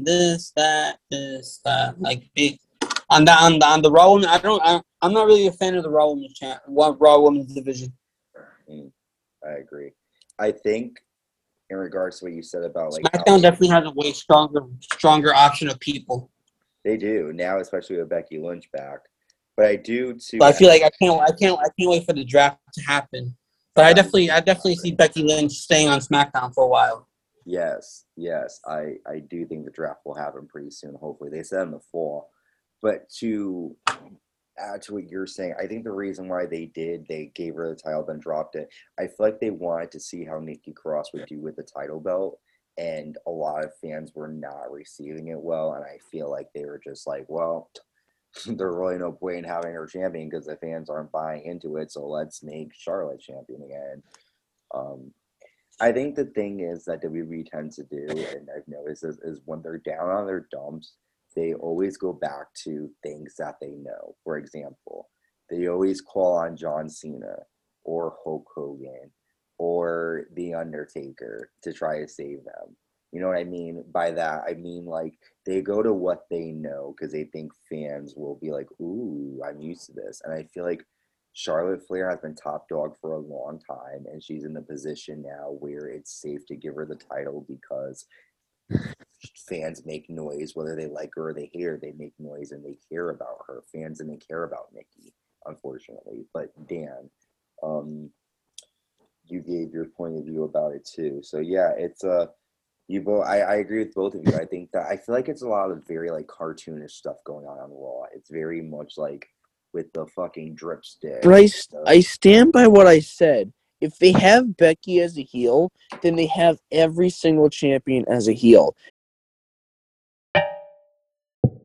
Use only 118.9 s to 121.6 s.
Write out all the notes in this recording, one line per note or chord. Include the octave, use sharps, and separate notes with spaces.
D5 D#5 G5 G#5 A#5